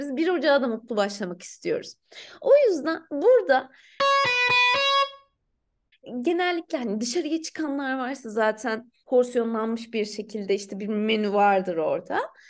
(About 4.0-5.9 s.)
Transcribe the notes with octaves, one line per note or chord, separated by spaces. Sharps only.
C#5
B4
B4
C#5